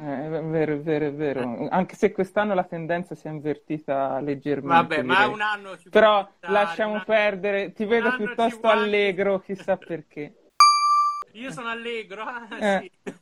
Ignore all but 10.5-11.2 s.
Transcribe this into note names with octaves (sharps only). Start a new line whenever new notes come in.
D6